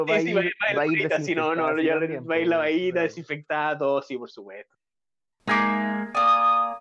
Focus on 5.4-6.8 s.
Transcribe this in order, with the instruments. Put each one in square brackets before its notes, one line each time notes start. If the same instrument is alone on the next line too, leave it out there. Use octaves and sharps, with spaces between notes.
[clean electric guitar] G#3 A#3 G#4 [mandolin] D#4 E5 D6
[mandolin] A#3 G#5 [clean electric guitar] D5 [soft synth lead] D#6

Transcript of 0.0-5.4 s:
No, va, a sí, ir, sí, va, va va a ir sí, no, no, ya va a ir la claro. desinfectada, todo, sí, por supuesto.